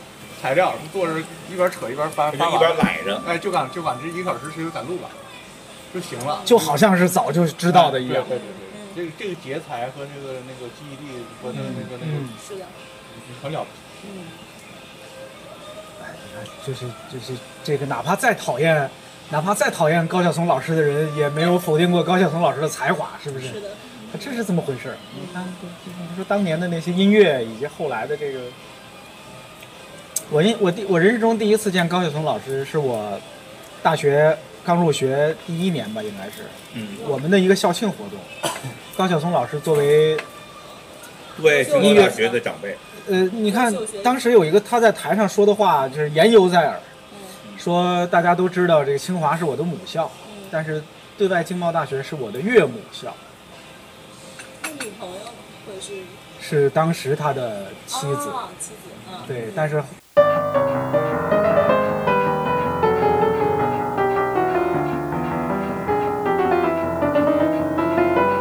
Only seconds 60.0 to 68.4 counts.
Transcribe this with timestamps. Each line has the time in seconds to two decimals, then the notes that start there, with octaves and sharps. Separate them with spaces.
60.17 G#1 D5
60.36 G#1
60.54 C2 C#5
60.74 C2
60.93 D#3 D5
61.12 F1
61.31 G#3 D#5
61.44 E5
61.50 G#1
61.56 D5
61.69 G#3 C5
61.88 D#2
62.07 G3 B4
62.26 D#2
62.45 F1 B4
62.65 F1
62.83 F#3 A4
63.02 E1 G#4
63.21 F#3 A4
63.40 G1 G#4
63.59 B1 G#4
63.79 B1
63.97 B1 G4
64.16 B1 G4
64.35 E3 F#4
64.54 E1 F4
64.74 D2
64.93 D2
65.12 E2
65.31 E2
65.50 G3
65.68 F1
65.87 A#1 G#4
66.07 A#1
66.26 F2 G4
66.39 F#4
66.45 F2
66.51 F4
66.64 E3 E4
66.83 F1
67.02 F#1 D4
67.15 D4
67.21 F#1
67.27 D#4
67.40 E3 D#4
67.59 F#1
67.78 F3 E4
67.97 F#1 F4
68.16 G3 B4